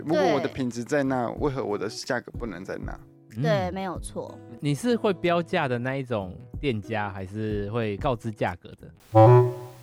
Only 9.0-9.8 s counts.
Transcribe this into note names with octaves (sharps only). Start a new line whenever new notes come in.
A2
B2